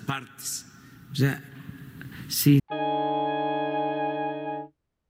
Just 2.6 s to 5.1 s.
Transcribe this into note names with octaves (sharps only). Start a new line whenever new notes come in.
D3 D#4 G#5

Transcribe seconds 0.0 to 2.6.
partes. O sea, si